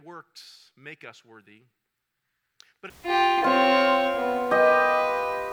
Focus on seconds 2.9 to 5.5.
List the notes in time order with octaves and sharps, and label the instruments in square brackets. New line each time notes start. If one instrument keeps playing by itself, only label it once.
[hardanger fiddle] F4 G4
[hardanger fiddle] C4 C#5 [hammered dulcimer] F4
[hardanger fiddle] B3
[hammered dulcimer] G4 D#5 [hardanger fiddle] B4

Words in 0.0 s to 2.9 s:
works make us worthy? But